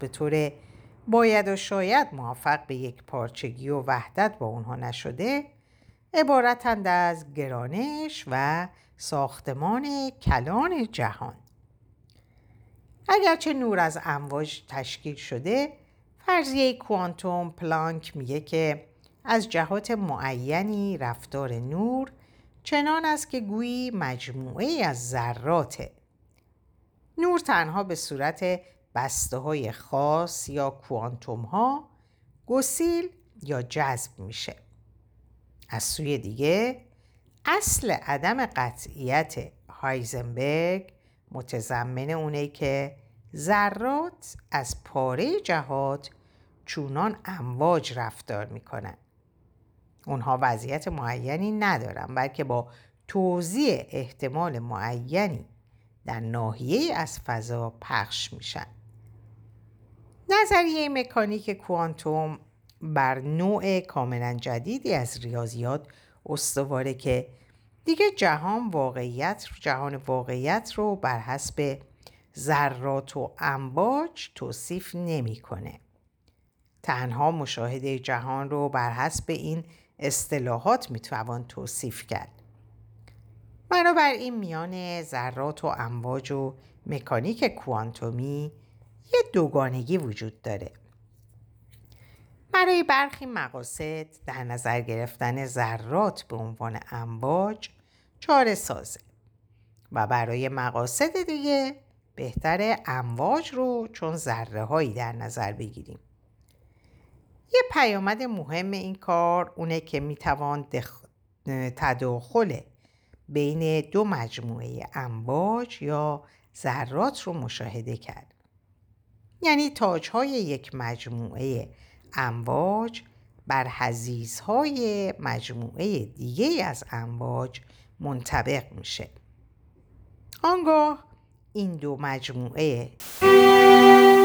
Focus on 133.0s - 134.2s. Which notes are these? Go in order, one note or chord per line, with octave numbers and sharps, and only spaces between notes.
B3 G4